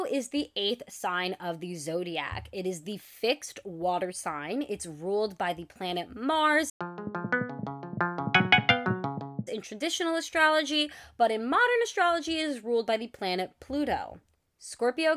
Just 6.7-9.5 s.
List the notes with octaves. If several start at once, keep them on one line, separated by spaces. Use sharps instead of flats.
F3
G#3
F3
B3
C#3
C#3
F3
F3
C#3
F#3 F#5 G#5
C#3 F#5 G#5
B3 F5 G5
F#3
C#3
C#3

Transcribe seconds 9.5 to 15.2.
in traditional astrology, but in modern astrology, it is ruled by the planet Pluto. Scorpio